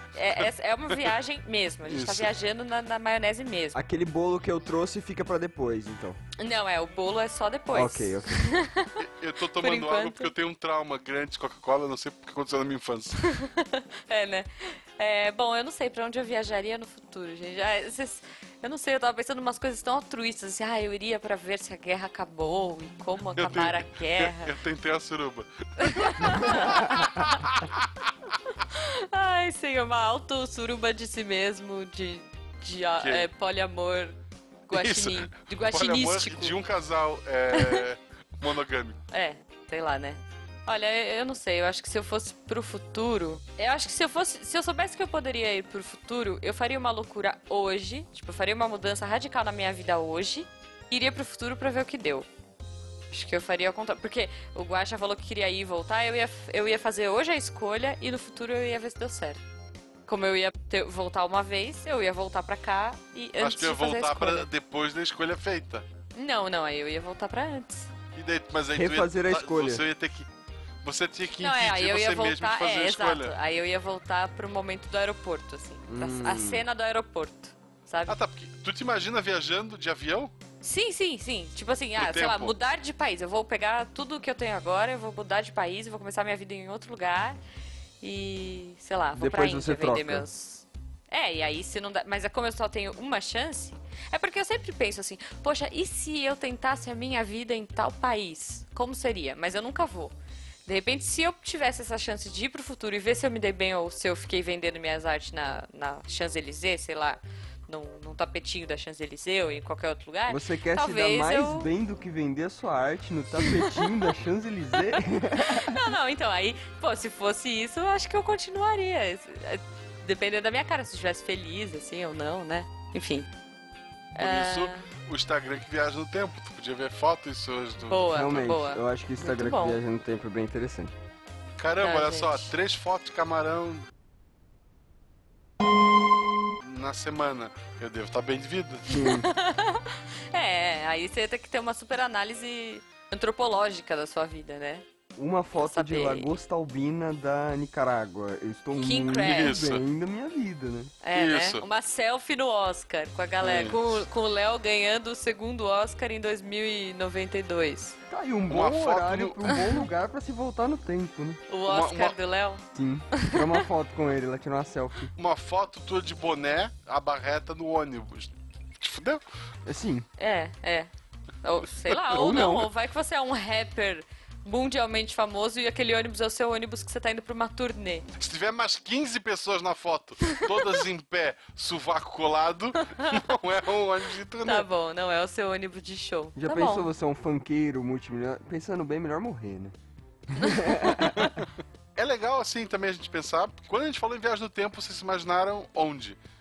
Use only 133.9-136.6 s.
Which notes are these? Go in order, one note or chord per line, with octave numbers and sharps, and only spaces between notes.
G#3 C6